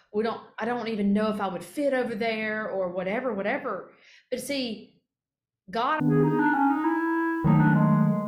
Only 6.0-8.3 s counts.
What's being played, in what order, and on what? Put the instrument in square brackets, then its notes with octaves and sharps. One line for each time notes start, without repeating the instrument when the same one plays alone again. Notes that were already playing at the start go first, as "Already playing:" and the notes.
Already playing: [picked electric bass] D#3 B3 D4
[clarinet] G#4
D#4
D4
C#4
D#4
E4
[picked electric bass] D#3 F#3 A3 [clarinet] D#4
[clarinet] D4
G#3